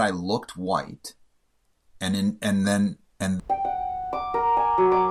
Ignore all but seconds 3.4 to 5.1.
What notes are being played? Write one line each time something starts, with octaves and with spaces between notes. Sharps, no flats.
G5
F#5
D6
A#4
G#5
F#3
D6